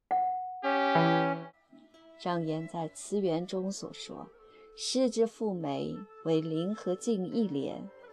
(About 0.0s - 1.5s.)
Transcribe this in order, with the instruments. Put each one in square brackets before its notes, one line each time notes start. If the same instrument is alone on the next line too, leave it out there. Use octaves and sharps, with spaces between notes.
[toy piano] F#5
[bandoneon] C#4 [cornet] G4
[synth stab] E3